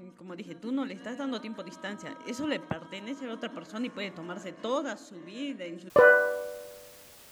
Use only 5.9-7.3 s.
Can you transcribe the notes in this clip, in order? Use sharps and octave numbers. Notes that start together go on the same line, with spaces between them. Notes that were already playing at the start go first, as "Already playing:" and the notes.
B4 D5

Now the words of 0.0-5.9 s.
como dije, tú no le estás dando tiempo distancia. Eso le pertenece a la otra persona y puede tomarse toda su vida en su